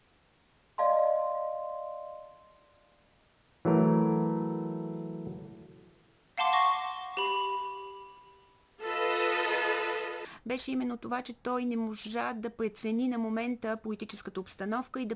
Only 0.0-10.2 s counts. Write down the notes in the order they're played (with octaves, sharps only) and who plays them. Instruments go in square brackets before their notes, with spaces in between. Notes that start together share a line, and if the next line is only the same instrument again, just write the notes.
[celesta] D5 D#5 F5 A5 C6
[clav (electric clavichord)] E3 F#3 A3 A#4
[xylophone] F5 F#5 A5 C6 D6
C#6 D6 A#6
G4 B5
[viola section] F4 A4 B4 D#5 A5